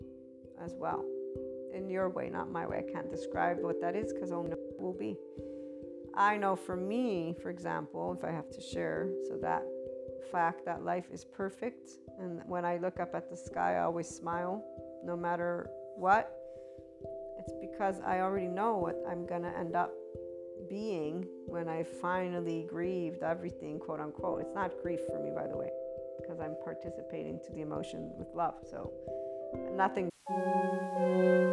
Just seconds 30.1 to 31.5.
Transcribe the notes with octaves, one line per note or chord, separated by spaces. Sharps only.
F#3 G3 C#5 G#5
F#3 C5